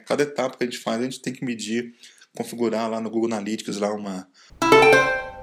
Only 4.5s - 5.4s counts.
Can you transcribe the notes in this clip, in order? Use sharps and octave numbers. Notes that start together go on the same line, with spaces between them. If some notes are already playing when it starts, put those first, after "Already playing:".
E4
A4
G5
C5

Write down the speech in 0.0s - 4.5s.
Cada etapa que a gente faz a gente tem que medir configurar lá no Google Analytics lá uma,